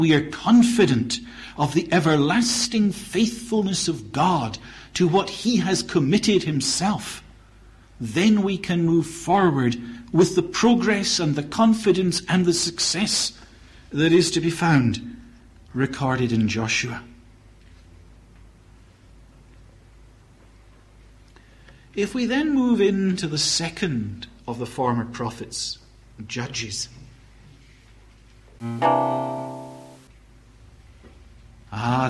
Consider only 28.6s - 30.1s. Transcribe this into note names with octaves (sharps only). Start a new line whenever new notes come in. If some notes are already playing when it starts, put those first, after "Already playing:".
Already playing: A#2
C3 E3 A#3 D4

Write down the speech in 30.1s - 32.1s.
Ah,